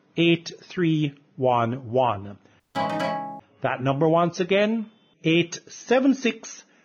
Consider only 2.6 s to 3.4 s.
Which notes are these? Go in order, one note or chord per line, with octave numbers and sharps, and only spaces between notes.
C#3 E3 G#3 C#4 E4
D#4
C#4 E4